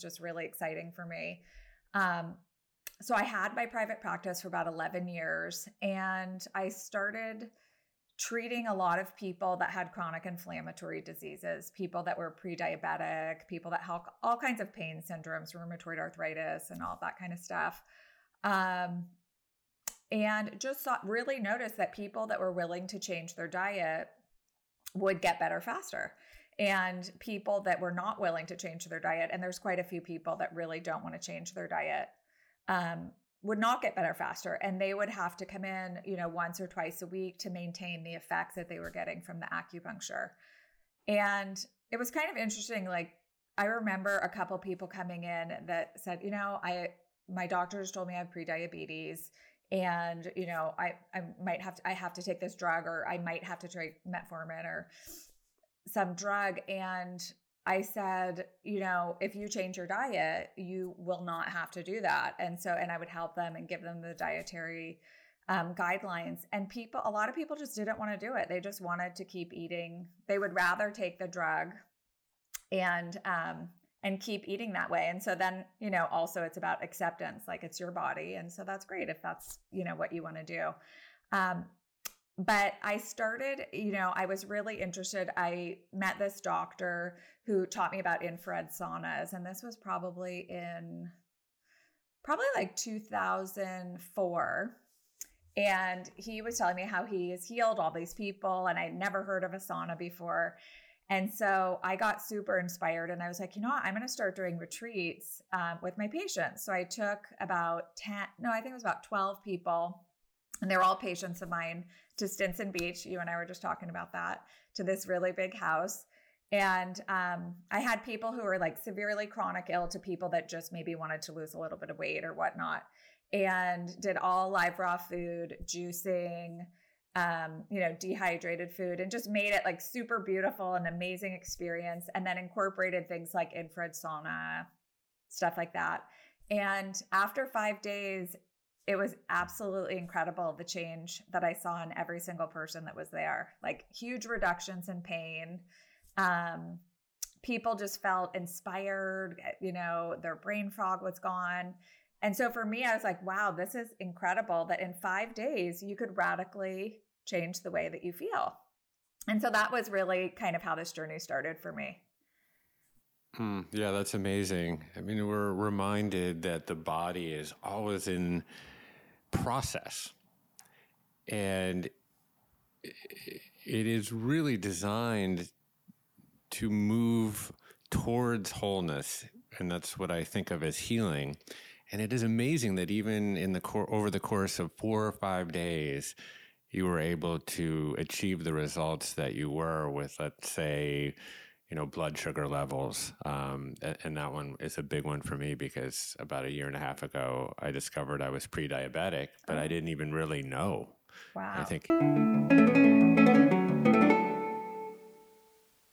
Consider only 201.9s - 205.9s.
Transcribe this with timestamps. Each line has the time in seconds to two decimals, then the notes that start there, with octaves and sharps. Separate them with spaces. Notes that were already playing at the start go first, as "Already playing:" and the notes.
Already playing: E4
202.00 D3
202.16 A3
202.34 D2
202.50 E2 C#4
202.58 A3
202.67 B2 B3
202.75 C#4
202.84 A3
203.01 E2
203.17 A3 C#4
203.26 B3
203.34 D3 C#4
203.51 F#3
203.68 D2
203.85 A2 B3
203.93 A3
204.01 F#3 D4
204.10 A4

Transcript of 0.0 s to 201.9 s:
just really exciting for me. Um, so I had my private practice for about 11 years and I started treating a lot of people that had chronic inflammatory diseases, people that were pre diabetic, people that had all kinds of pain syndromes, rheumatoid arthritis, and all that kind of stuff. Um, and just saw, really noticed that people that were willing to change their diet would get better faster. And people that were not willing to change their diet, and there's quite a few people that really don't want to change their diet, um, would not get better faster and they would have to come in you know once or twice a week to maintain the effects that they were getting from the acupuncture. And it was kind of interesting like i remember a couple people coming in that said you know i my doctors told me i have pre-diabetes and you know i i might have to i have to take this drug or i might have to take metformin or some drug. And I said, you know, if you change your diet, you will not have to do that. And so, and I would help them and give them the dietary um, guidelines. And people, a lot of people just didn't want to do it. They just wanted to keep eating. They would rather take the drug and, um, and keep eating that way. And so then, you know, also it's about acceptance, like it's your body. And so that's great if that's, you know, what you want to do. Um, but I started, you know, I was really interested. I met this doctor who taught me about infrared saunas, and this was probably in probably like 2004. And he was telling me how he has healed all these people, and I'd never heard of a sauna before. And so I got super inspired, and I was like, you know what? I'm going to start doing retreats um, with my patients. So I took about 10, no, I think it was about 12 people and they're all patients of mine to Stinson Beach. You and I were just talking about that to this really big house. And um, I had people who were like severely chronic ill to people that just maybe wanted to lose a little bit of weight or whatnot, and did all live raw food, juicing, um, you know, dehydrated food, and just made it like super beautiful and amazing experience. And then incorporated things like infrared sauna, stuff like that. And after five days, it was absolutely incredible the change that I saw in every single person that was there. Like huge reductions in pain. Um, people just felt inspired, you know, their brain fog was gone. And so for me, I was like, wow, this is incredible that in five days you could radically change the way that you feel. And so that was really kind of how this journey started for me. Mm, yeah, that's amazing. I mean, we're reminded that the body is always in process. And it is really designed to move towards wholeness. And that's what I think of as healing. And it is amazing that even in the cor- over the course of four or five days, you were able to achieve the results that you were with, let's say, you know, blood sugar levels. Um, and that one is a big one for me because about a year and a half ago, I discovered I was pre diabetic, but oh. I didn't even really know. Wow. I think